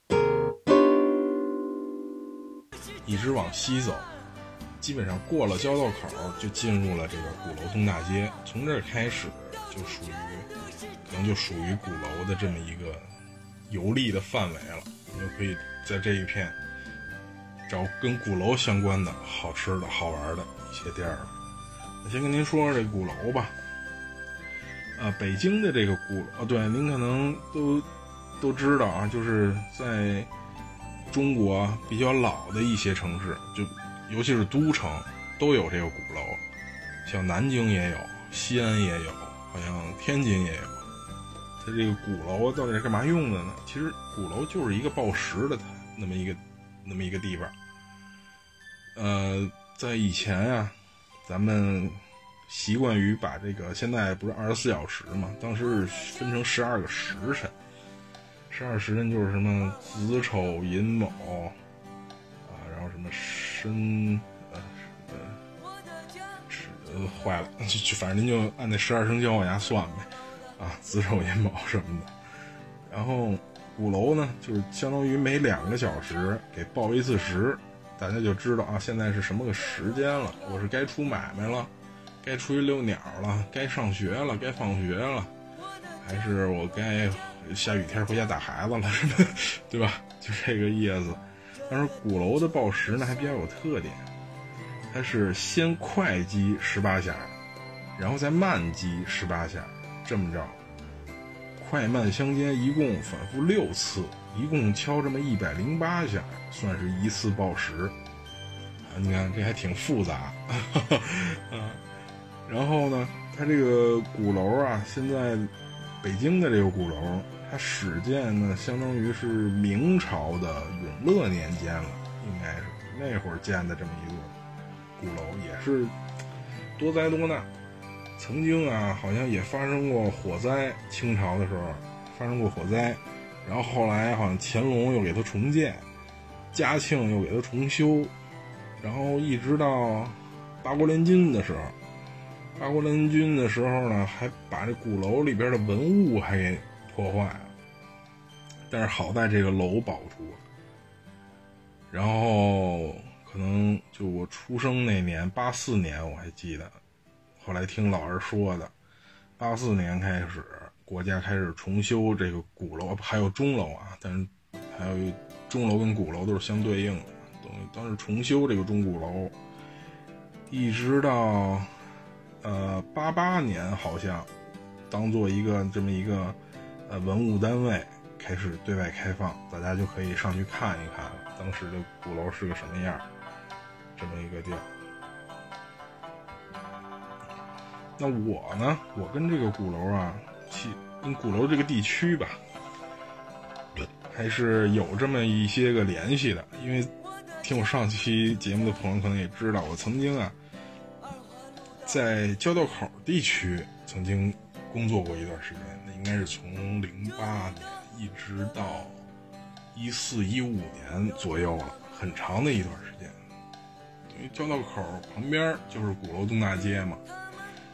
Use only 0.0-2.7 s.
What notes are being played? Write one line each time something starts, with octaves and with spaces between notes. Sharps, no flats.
D#2 C3 G#4 A#4
B3 D4 D#4 F4 G4 C#5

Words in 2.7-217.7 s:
一直往西走，基本上过了交道口就进入了这个鼓楼东大街，从这儿开始。就属于，可能就属于鼓楼的这么一个游历的范围了。你就可以在这一片找跟鼓楼相关的好吃的好玩的一些店儿。我先跟您说说这鼓楼吧。啊，北京的这个鼓楼，对，您可能都都知道啊，就是在中国比较老的一些城市，就尤其是都城都有这个鼓楼，像南京也有，西安也有。好像天津也有，它这个鼓楼到底是干嘛用的呢？其实鼓楼就是一个报时的，那么一个那么一个地方。呃，在以前啊，咱们习惯于把这个现在不是二十四小时嘛，当时是分成十二个时辰，十二时辰就是什么子丑寅卯啊，然后什么申。坏了， 就反正您就按那十二生肖往下算呗，啊，子丑寅卯什么的。然后鼓楼呢，就是相当于每两个小时给报一次时，大家就知道啊，现在是什么个时间了。我是该出买卖了，该出去遛鸟了，该上学了，该放学了，还是我该下雨天回家打孩子了，对吧？就这个意思。但是鼓楼的报时呢，还比较有特点。它是先快击十八下，然后再慢击十八下，这么着，快慢相间，一共反复六次，一共敲这么一百零八下，算是一次报时。你看这还挺复杂啊。然后呢，它这个鼓楼啊，现在北京的这个鼓楼，它始建呢，相当于是明朝的永乐年间了，应该是那会儿建的这么一个。鼓楼也是多灾多难，曾经啊，好像也发生过火灾。清朝的时候发生过火灾，然后后来好像乾隆又给它重建，嘉庆又给它重修，然后一直到八国联军的时候，八国联军的时候呢，还把这鼓楼里边的文物还给破坏了。但是好在这个楼保住了。然后可能就我出生那年，八四年我还记得，后来听老人说的，八四年开始国家开始重修这个鼓楼，还有钟楼啊，但是还有钟楼跟鼓楼都是相对应的，等于当时重修这个钟鼓楼，一直到呃八八年好像当做一个这么一个呃文物单位。开始对外开放，大家就可以上去看一看当时的鼓楼是个什么样这么一个地儿。那我呢？我跟这个鼓楼啊，其跟鼓楼这个地区吧，还是有这么一些个联系的。因为听我上期节目的朋友可能也知道，我曾经啊，在交道口地区曾经工作过一段时间，那应该是从零八年。一直到一四一五年左右了，很长的一段时间。因为交道口旁边就是鼓楼东大街嘛，